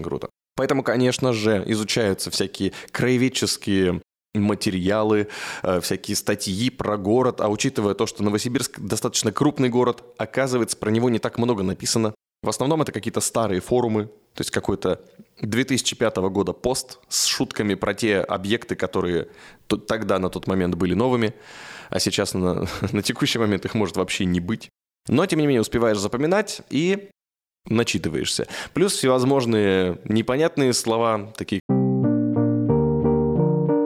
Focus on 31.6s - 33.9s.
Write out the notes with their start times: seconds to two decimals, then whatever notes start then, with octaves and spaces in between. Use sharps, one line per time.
31.69 C3 G3 C4 G4
32.02 A#2 A#3 D4
32.36 A#2 A#3 D4
32.69 D2 D3 A#3 G4 A#4
33.02 D2 D3 A#3 G4 A#4
33.36 D3 F3 D4 A#4
33.69 D4 A#4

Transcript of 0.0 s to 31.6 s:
круто. Поэтому, конечно же, изучаются всякие краеведческие материалы, э, всякие статьи про город, а учитывая то, что Новосибирск достаточно крупный город, оказывается, про него не так много написано. В основном это какие-то старые форумы, то есть какой-то 2005 года пост с шутками про те объекты, которые тогда на тот момент были новыми, а сейчас на, на текущий момент их может вообще не быть. Но, тем не менее, успеваешь запоминать и начитываешься. Плюс всевозможные непонятные слова, такие